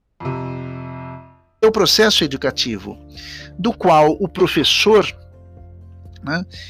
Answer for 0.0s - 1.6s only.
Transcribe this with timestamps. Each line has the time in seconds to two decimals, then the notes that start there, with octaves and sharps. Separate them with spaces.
0.20 F2 C3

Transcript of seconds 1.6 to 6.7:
é o processo educativo, do qual o professor né,